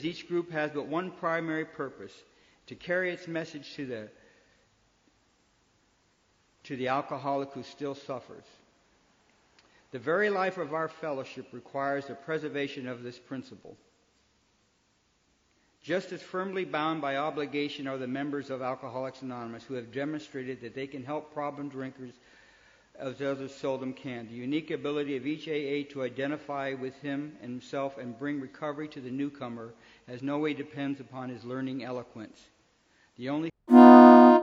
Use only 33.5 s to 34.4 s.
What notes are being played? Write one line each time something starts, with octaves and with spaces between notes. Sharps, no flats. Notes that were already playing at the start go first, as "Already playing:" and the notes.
B3 D#4 F4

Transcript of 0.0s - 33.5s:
each group has but one primary purpose to carry its message to the to the alcoholic who still suffers. The very life of our fellowship requires the preservation of this principle. Just as firmly bound by obligation are the members of Alcoholics Anonymous who have demonstrated that they can help problem drinkers as others seldom can. The unique ability of each AA to identify with him and himself and bring recovery to the newcomer has no way depends upon his learning eloquence. The only